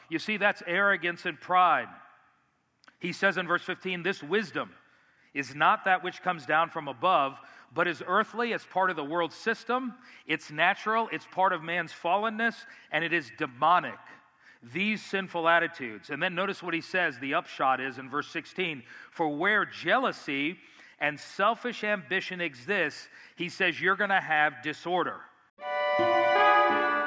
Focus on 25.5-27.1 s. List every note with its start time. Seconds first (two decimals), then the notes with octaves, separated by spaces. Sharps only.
25.62 D5 F#5 B5
25.99 F4
26.36 G#4
26.70 A3 D4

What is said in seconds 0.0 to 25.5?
You see, that's arrogance and pride. He says in verse 15, This wisdom is not that which comes down from above, but is earthly, it's part of the world system, it's natural, it's part of man's fallenness, and it is demonic. These sinful attitudes. And then notice what he says the upshot is in verse 16 For where jealousy and selfish ambition exists, he says you're going to have disorder.